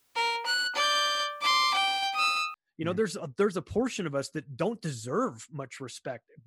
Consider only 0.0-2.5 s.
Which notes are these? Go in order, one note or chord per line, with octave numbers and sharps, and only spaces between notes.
A#4
F#6
D5 G6
C6 D6
G5
D#6 E6